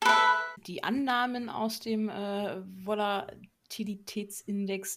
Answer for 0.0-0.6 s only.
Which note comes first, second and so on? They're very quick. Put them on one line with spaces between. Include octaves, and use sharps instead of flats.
A4 B4 E5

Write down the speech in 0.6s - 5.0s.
die Annahmen aus dem äh, Volatilitätsindex